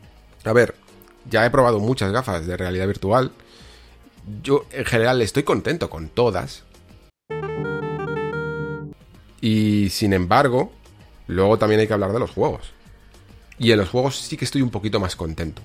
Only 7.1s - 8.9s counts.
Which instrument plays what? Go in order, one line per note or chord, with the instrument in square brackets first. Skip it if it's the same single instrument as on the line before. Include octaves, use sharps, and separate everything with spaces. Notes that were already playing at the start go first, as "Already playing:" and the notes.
[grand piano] D#2 [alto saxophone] A4
[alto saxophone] G4
A4
[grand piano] D3 G3
[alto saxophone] A#4
[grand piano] D#2 [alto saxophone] A4
[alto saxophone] G4
[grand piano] D3 G3 [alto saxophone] A#4
[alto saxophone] A4
[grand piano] D#2 [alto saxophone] A#4
[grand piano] D3 G3